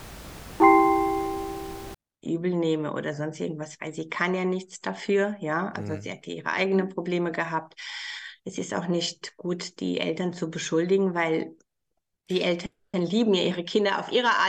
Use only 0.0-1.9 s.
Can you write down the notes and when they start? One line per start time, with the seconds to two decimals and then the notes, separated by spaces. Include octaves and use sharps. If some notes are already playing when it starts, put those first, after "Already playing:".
0.60 E4 G4 G5 C6 C7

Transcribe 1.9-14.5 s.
übel nehme oder sonst irgendwas, weil sie kann ja nichts dafür, ja. Also Mhm. sie hat ihre eigenen Probleme gehabt. Es ist auch nicht gut, die Eltern zu beschuldigen, weil die Eltern lieben ja ihre Kinder auf ihre